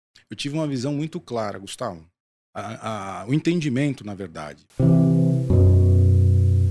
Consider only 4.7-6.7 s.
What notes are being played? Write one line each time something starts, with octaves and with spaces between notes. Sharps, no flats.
C3 E3
F#2 B2